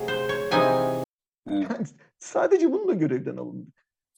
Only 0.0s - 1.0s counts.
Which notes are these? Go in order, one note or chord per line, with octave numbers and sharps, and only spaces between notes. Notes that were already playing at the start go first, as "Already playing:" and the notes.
Already playing: C3 F#3 A3 G#4
C5
C#5
C3 E3 C4 D#4 G#5